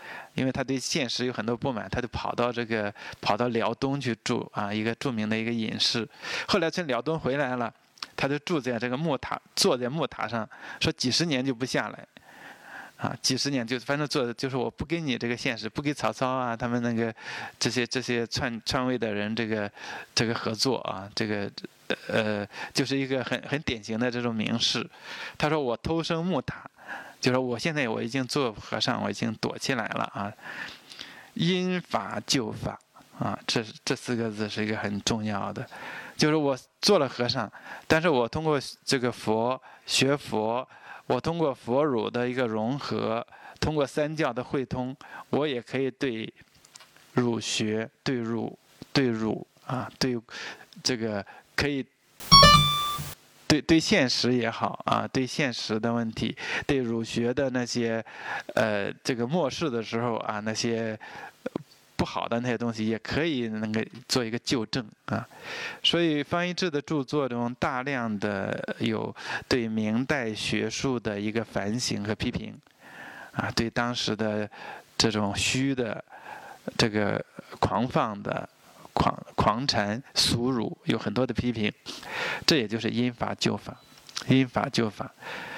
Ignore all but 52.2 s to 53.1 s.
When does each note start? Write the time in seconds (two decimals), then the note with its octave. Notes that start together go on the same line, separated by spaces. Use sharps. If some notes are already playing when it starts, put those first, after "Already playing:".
52.32 C#6
52.43 D5
52.54 D6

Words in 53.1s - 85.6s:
对对现实也好啊，对现实的问题，对儒学的那些呃这个末世的时候啊那些。不好的那些东西也可以那个做一个纠正啊，所以方一智的著作中大量的有对明代学术的一个反省和批评，啊，对当时的这种虚的、这个狂放的、狂狂禅俗儒有很多的批评，这也就是因法就法，因法就法，